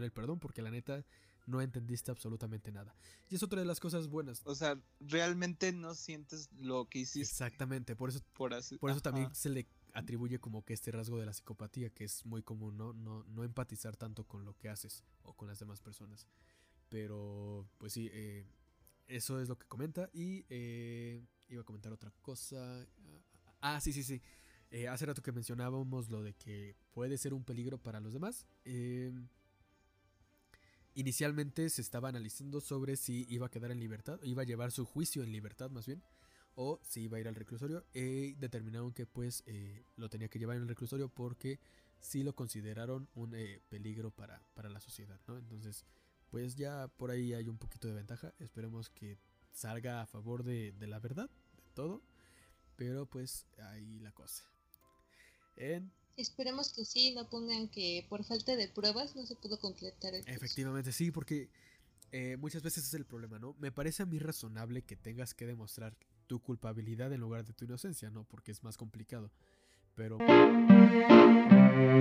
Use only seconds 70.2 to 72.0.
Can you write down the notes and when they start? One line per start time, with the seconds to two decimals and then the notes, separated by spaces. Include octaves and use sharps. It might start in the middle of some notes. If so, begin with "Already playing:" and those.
Already playing: A#3
70.28 D4 F4 G#4
70.69 G3 A#3
71.10 D4 F4 G#4
71.51 C3 G3